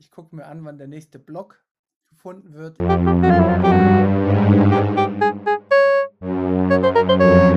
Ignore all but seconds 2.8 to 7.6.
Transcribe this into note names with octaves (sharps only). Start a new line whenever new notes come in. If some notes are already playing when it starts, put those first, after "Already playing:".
Already playing: F2
G4
G4
F#2 F#4
F4
E4
F4
G4
G2 F#4
G#2
G4
G4
G#4
G#4
C#5
F#2
F#2 C#5
C5
A#4
C5
F2 C#5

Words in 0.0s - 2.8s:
Ich gucke mir an, wann der nächste Block gefunden wird.